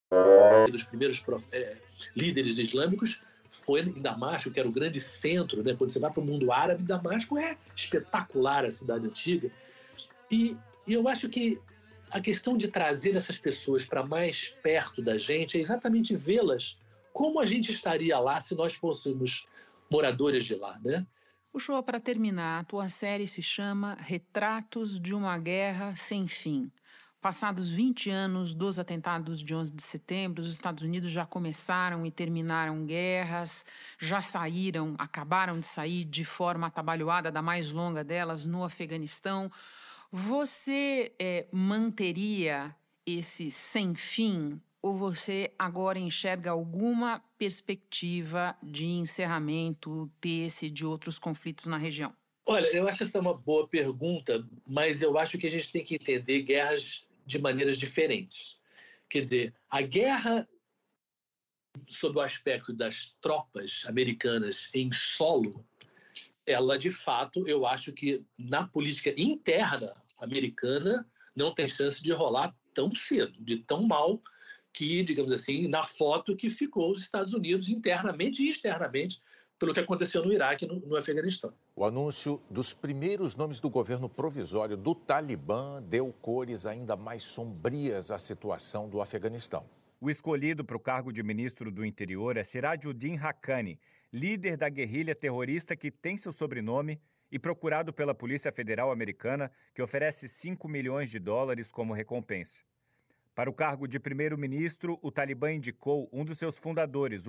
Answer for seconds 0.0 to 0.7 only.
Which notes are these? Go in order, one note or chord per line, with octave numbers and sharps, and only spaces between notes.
F#2
G2
G#2
A2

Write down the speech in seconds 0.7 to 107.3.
e dos primeiros é, líderes islâmicos, foi em Damasco, que era o grande centro, né? Quando você vai para o mundo árabe, Damasco é espetacular a cidade antiga. E, e eu acho que a questão de trazer essas pessoas para mais perto da gente é exatamente vê-las como a gente estaria lá se nós fôssemos moradores de lá, né? Puxou para terminar, a tua série se chama Retratos de uma Guerra Sem Fim. Passados 20 anos dos atentados de 11 de setembro, os Estados Unidos já começaram e terminaram guerras, já saíram, acabaram de sair de forma atabalhoada da mais longa delas no Afeganistão. Você é, manteria esse sem fim ou você agora enxerga alguma perspectiva de encerramento desse de outros conflitos na região? Olha, eu acho essa uma boa pergunta, mas eu acho que a gente tem que entender guerras de maneiras diferentes. Quer dizer, a guerra, sob o aspecto das tropas americanas em solo, ela de fato, eu acho que na política interna americana não tem chance de rolar tão cedo, de tão mal que, digamos assim, na foto que ficou os Estados Unidos internamente e externamente pelo que aconteceu no Iraque e no, no Afeganistão. O anúncio dos primeiros nomes do governo provisório do Talibã deu cores ainda mais sombrias à situação do Afeganistão. O escolhido para o cargo de ministro do interior é Sirajuddin Haqqani, líder da guerrilha terrorista que tem seu sobrenome e procurado pela Polícia Federal Americana, que oferece 5 milhões de dólares como recompensa. Para o cargo de primeiro-ministro, o Talibã indicou um dos seus fundadores,